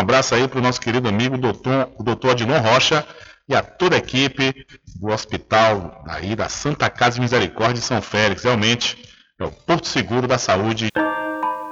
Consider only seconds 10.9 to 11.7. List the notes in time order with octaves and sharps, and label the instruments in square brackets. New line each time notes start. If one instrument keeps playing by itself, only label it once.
[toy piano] D#4 D#5 [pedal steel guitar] C5 A#5 D6
[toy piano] A5 B5